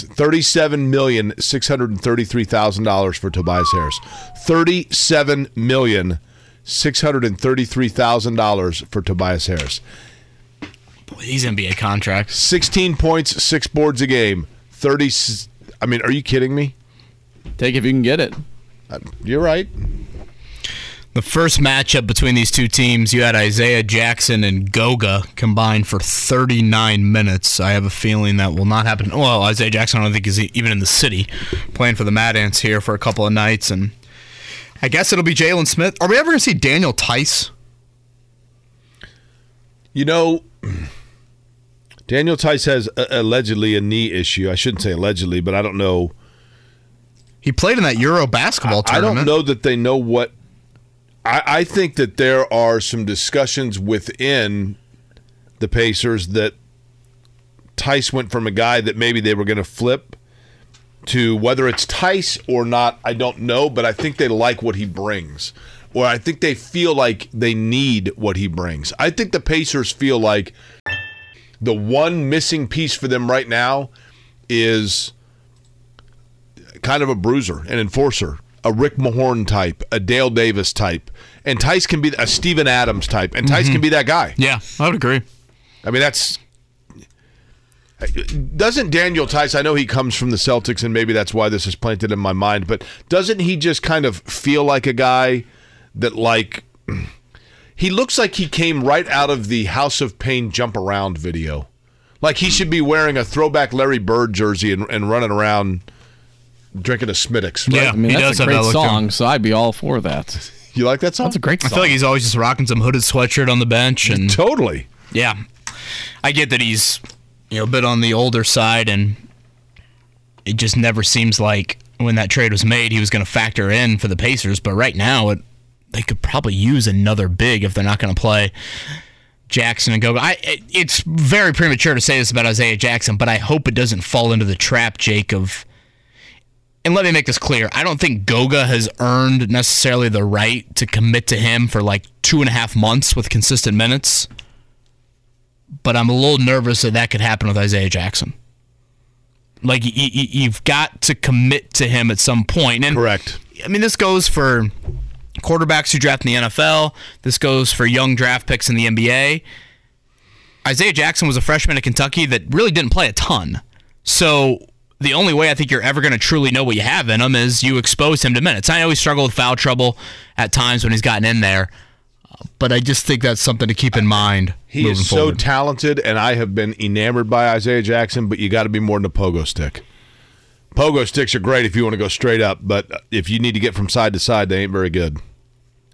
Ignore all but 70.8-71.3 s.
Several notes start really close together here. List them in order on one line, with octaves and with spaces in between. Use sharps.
A6 E7 G7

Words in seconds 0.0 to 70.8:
Thirty-seven million six hundred and thirty-three thousand dollars for Tobias Harris. Thirty-seven million six hundred and thirty-three thousand dollars for Tobias Harris. Boy, these NBA contracts. Sixteen points, six boards a game. Thirty. I mean, are you kidding me? Take if you can get it. Uh, You're right. The first matchup between these two teams, you had Isaiah Jackson and Goga combined for 39 minutes. I have a feeling that will not happen. Well, Isaiah Jackson, I don't think is even in the city, playing for the Mad Ants here for a couple of nights, and I guess it'll be Jalen Smith. Are we ever going to see Daniel Theis? You know, Daniel Theis has uh, allegedly a knee issue. I shouldn't say allegedly, but I don't know. He played in that Euro basketball I tournament. I don't know that they know what. I, I think that there are some discussions within the Pacers that Theis went from a guy that maybe they were going to flip to whether it's Theis or not, I don't know, but I think they like what he brings. Or I think they feel like they need what he brings. I think the Pacers feel like